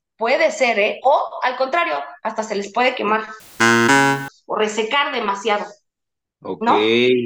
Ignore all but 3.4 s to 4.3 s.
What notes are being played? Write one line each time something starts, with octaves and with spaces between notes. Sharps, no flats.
A#2
C#3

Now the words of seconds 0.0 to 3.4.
Puede ser, ¿eh? O al contrario, hasta se les puede quemar